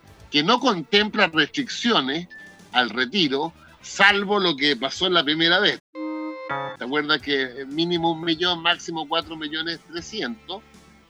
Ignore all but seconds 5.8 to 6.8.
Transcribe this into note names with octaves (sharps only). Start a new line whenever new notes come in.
D#4 C5
C#3 C#4 C5 A5